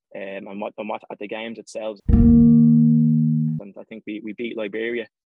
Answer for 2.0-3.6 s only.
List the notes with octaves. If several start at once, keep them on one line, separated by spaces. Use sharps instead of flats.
D#3 A#3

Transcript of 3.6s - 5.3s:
And I think we, we beat Liberia